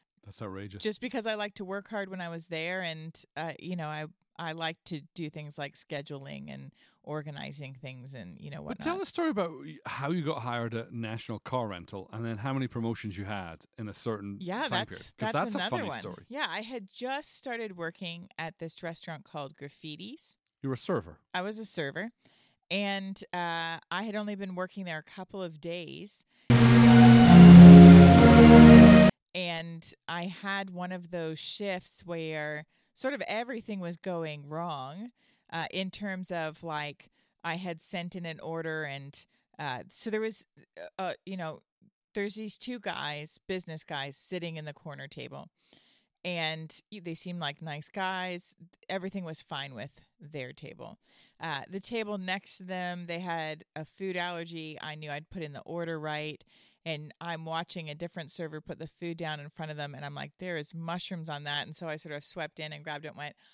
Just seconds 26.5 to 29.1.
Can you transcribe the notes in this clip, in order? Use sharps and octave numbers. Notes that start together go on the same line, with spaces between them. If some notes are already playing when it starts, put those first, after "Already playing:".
Already playing: B2 A#3
F#5
F2 C#3 F3 F5
D#2 D#3 F#3 A#3 F5
D#5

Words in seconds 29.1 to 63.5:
and I had one of those shifts where sort of everything was going wrong uh, in terms of like I had sent in an order, and uh, so there was, uh, you know, there's these two guys, business guys, sitting in the corner table. And they seemed like nice guys. Everything was fine with their table. Uh, the table next to them, they had a food allergy. I knew I'd put in the order right. And I'm watching a different server put the food down in front of them. And I'm like, there is mushrooms on that. And so I sort of swept in and grabbed it and went,